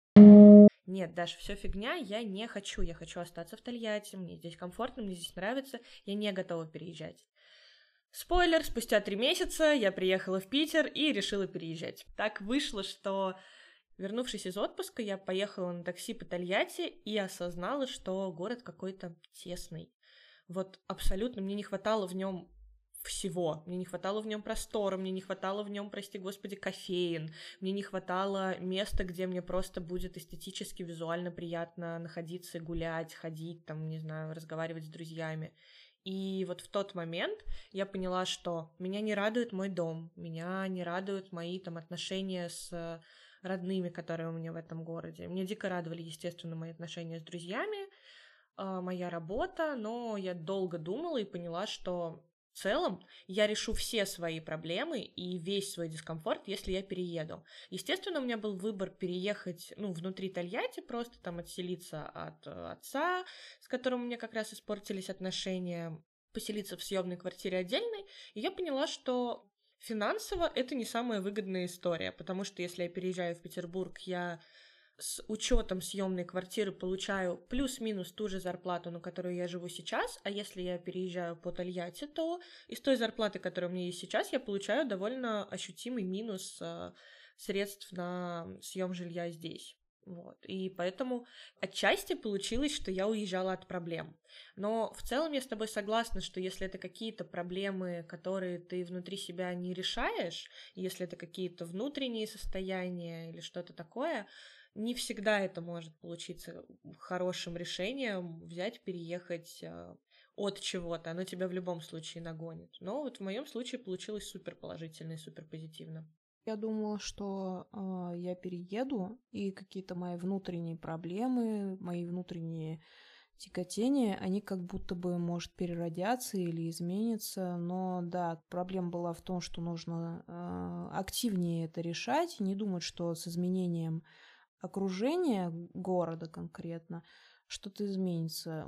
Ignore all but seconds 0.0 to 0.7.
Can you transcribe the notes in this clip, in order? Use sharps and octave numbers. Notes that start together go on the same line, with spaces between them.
G#3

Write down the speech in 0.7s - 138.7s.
нет, даже все фигня, я не хочу, я хочу остаться в Тольятти, мне здесь комфортно, мне здесь нравится, я не готова переезжать. Спойлер, спустя три месяца я приехала в Питер и решила переезжать. Так вышло, что Вернувшись из отпуска, я поехала на такси по Тольятти и осознала, что город какой-то тесный. Вот абсолютно мне не хватало в нем всего. Мне не хватало в нем простора, мне не хватало в нем, прости господи, кофеин, мне не хватало места, где мне просто будет эстетически, визуально приятно находиться, гулять, ходить, там, не знаю, разговаривать с друзьями. И вот в тот момент я поняла, что меня не радует мой дом, меня не радуют мои там отношения с родными, которые у меня в этом городе. Мне дико радовали, естественно, мои отношения с друзьями, а, моя работа, но я долго думала и поняла, что в целом я решу все свои проблемы и весь свой дискомфорт, если я перееду. Естественно, у меня был выбор переехать, ну, внутри Тольятти, просто там отселиться от э, отца, с которым у меня как раз испортились отношения, поселиться в съемной квартире отдельной, и я поняла, что Финансово это не самая выгодная история, потому что если я переезжаю в Петербург, я с учетом съемной квартиры получаю плюс-минус ту же зарплату, на которую я живу сейчас, а если я переезжаю по Тольятти, то из той зарплаты, которая у меня есть сейчас, я получаю довольно ощутимый минус э, средств на съем жилья здесь. Вот. И поэтому отчасти получилось, что я уезжала от проблем. Но в целом я с тобой согласна, что если это какие-то проблемы, которые ты внутри себя не решаешь, если это какие-то внутренние состояния или что-то такое, не всегда это может получиться хорошим решением взять, переехать э, от чего-то. Оно тебя в любом случае нагонит. Но вот в моем случае получилось супер положительно и супер позитивно. Я думала, что э, я перееду, и какие-то мои внутренние проблемы, мои внутренние тяготения, они как будто бы, может, переродятся или изменятся. Но да, проблема была в том, что нужно э, активнее это решать, не думать, что с изменением окружения города конкретно что-то изменится.